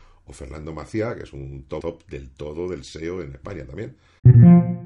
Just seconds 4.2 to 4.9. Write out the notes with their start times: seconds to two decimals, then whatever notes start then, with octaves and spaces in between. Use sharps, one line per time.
4.25 B2
4.34 A#2
4.43 F3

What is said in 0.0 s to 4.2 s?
o Fernando Macía, que es un top del todo del SEO en España también.